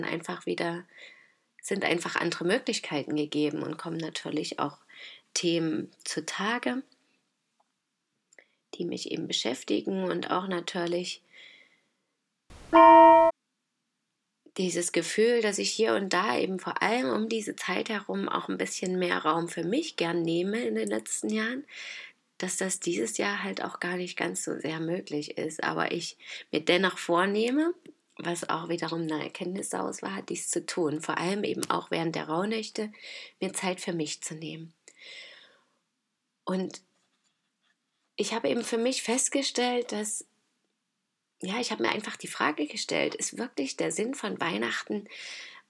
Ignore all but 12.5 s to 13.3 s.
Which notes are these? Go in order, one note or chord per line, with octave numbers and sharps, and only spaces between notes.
E4 E5 A#5 C6 D7
E5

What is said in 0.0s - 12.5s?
einfach wieder, sind einfach andere Möglichkeiten gegeben und kommen natürlich auch Themen zutage, die mich eben beschäftigen und auch natürlich